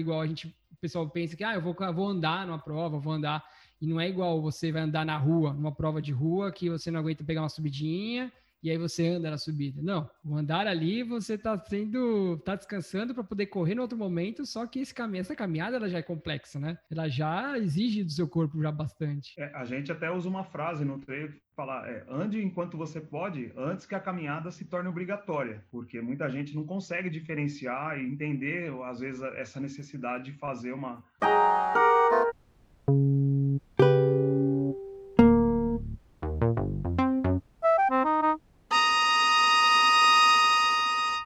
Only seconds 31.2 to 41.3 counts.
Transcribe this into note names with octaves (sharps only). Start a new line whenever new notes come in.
F#3 G#4 D#5 G5 A#5
G4 A#4 F#5
A3 B3 F4
C#3
C#3 G4 B4
D1 A#3
D#2
A#2
G1
F2
C4
F#2
E5
G5
C4
D#4
D#4
A#5 D#6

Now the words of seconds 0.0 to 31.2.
igual a gente, o pessoal pensa que, ah, eu vou, vou andar numa prova, vou andar e não é igual você vai andar na rua, numa prova de rua, que você não aguenta pegar uma subidinha e aí você anda na subida. Não, o andar ali você está sendo, tá descansando para poder correr no outro momento, só que esse caminho, essa caminhada ela já é complexa, né? Ela já exige do seu corpo já bastante. É, a gente até usa uma frase no treino que fala, é, ande enquanto você pode, antes que a caminhada se torne obrigatória, porque muita gente não consegue diferenciar e entender às vezes essa necessidade de fazer uma